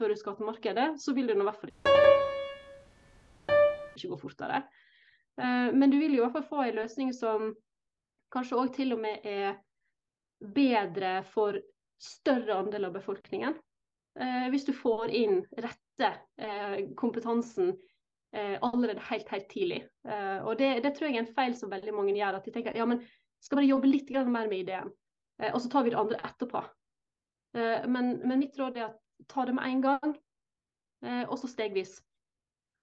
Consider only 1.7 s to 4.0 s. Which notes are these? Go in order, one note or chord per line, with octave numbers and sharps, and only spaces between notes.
C#5
D5
C#5
D5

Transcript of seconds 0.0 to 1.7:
før du skal til markedet, så vil det i hvert fall